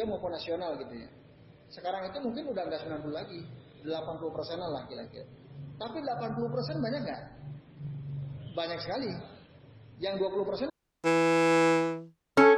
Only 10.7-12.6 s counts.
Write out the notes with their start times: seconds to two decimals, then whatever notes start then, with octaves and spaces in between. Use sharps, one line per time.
11.05 E3
12.37 C#4 A4